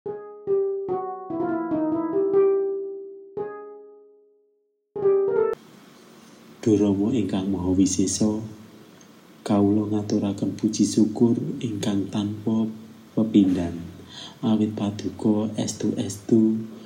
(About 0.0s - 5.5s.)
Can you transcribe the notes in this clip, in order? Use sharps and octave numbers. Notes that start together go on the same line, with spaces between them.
G#4
G4
F#4
E4
F4
E4
D#4
E4
G4
G4
G#4
G#4
G4
A#4
A4